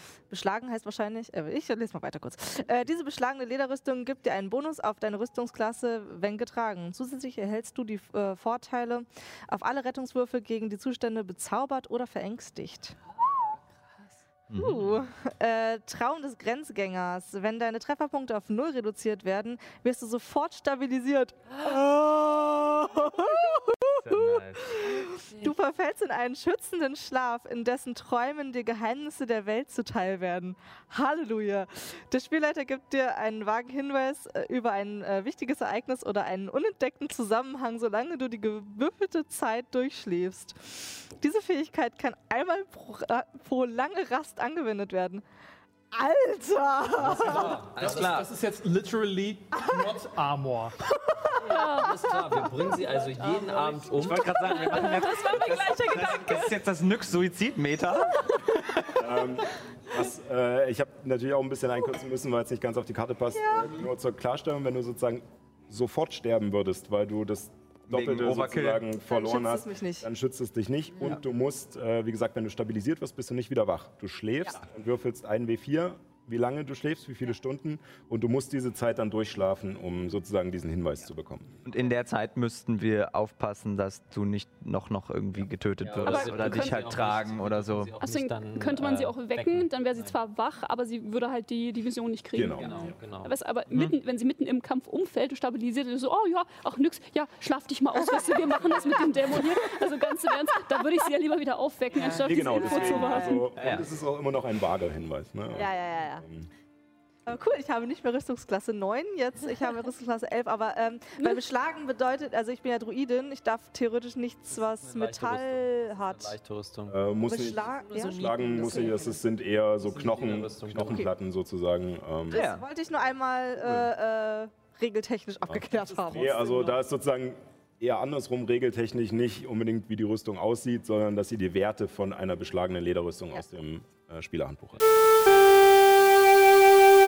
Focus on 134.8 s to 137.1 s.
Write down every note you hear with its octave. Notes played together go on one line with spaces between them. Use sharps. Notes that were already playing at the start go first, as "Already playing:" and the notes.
Already playing: A4
G4